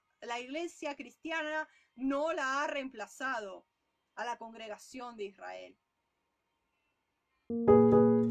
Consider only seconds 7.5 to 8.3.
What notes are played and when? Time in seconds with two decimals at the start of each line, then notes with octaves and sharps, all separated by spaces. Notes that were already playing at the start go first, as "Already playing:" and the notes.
Already playing: A#3
7.67 A#2 G#4 B4
7.92 A#2 G#4 B4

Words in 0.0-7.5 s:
la iglesia cristiana no la ha reemplazado a la congregación de Israel.